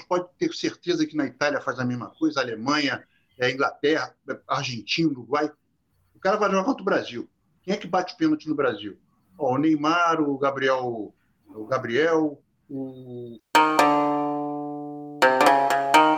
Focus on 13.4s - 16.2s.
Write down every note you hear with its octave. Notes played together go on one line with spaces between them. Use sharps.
D#3
D3
C3
D3
C#3
C#3
D#3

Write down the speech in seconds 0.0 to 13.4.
pode ter certeza que na Itália faz a mesma coisa, a Alemanha, a Inglaterra, a Argentina, Uruguai. O cara vai jogar contra o Brasil. Quem é que bate pênalti no Brasil? O Neymar, o Gabriel, o Gabriel, o